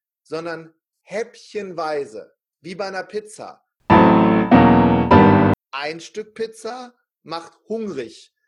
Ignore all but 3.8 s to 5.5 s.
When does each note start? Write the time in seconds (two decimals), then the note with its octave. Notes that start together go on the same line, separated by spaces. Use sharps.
3.90 A1 A2 F#3 A3 C4 A5 B5
4.51 E2 B2 F#3 A#3 C#4
5.11 G#1 G2 D#3 G3 B3 A5 B5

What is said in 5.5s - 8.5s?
Ein Stück Pizza macht hungrig.